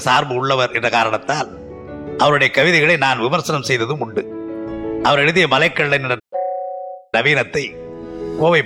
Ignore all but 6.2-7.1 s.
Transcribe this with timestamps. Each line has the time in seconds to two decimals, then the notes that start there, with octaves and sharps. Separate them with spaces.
6.32 C5 C#5 F#5